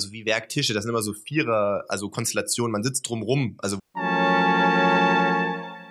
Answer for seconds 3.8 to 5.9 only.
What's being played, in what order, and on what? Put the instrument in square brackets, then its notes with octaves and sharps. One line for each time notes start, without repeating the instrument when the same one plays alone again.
[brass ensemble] F3 F#3 A3 C#4 A#4 A5